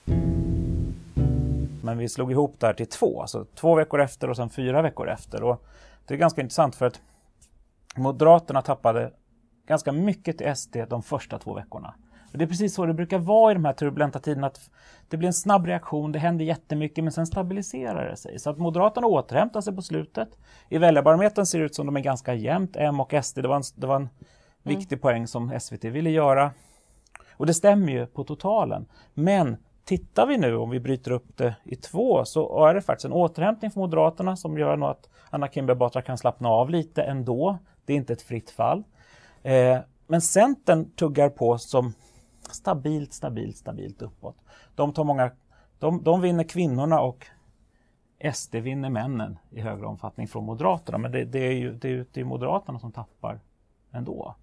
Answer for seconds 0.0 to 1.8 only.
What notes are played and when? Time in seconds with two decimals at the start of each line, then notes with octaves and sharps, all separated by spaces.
0.07 E1 A#1 F2 E3
1.17 C#2 B2 D3 B3